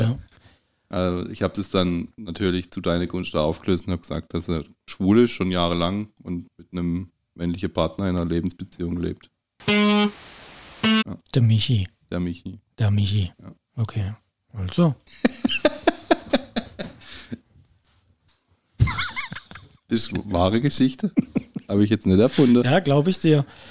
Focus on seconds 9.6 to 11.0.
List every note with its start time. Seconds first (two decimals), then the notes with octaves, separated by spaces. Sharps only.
9.68 G#3
10.84 A3